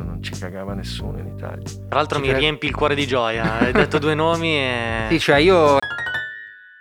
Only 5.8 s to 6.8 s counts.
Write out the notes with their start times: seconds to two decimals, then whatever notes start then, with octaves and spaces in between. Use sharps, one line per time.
5.82 G#6
5.90 F6
5.98 A#6
6.06 F#6
6.14 A6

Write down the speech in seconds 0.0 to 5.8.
non ci cagava nessuno in Italia. Tra l'altro Ci mi credo. riempi il cuore di gioia, hai detto due nomi e... Sì, cioè io